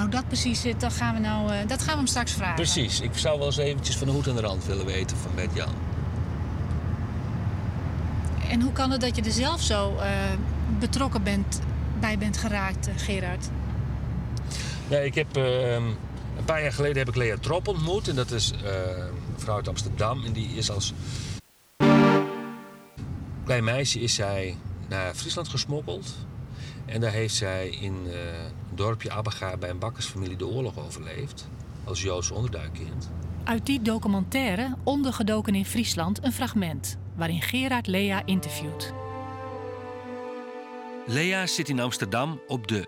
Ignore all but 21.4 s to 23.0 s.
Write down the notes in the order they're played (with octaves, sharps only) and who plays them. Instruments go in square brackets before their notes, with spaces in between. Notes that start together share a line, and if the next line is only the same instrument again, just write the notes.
[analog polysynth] D3 G3 A#3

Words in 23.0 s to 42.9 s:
klein meisje is zij naar Friesland gesmokkeld. En daar heeft zij in eh, dorpje Abaga bij een bakkersfamilie de oorlog overleeft. Als Joods onderduikkind. Uit die documentaire, Ondergedoken in Friesland, een fragment. Waarin Gerard Lea interviewt. Lea zit in Amsterdam op de